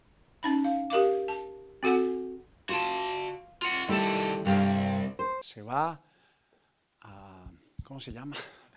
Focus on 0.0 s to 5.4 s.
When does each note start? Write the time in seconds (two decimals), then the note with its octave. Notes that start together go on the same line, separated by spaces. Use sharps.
0.43 C#4 D#4 B5
0.64 F5
0.90 G4 A#4 F5 D6
1.28 A5
1.83 C4 F#4 A4 F#5 G#5
2.69 F4 F#4 A5
3.62 F4 F#5
3.89 D#3 G3 A3 E4 A4
4.46 C2 G2 G4 F5
5.19 C5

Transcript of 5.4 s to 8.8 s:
se va a, ¿cómo se llama?